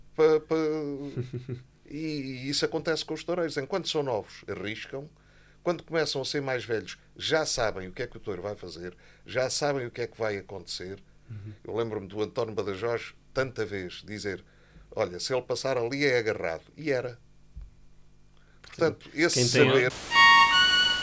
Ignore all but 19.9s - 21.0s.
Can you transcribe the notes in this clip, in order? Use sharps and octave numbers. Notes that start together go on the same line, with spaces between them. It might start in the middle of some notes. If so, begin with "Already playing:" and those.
A#5 C#6
F#6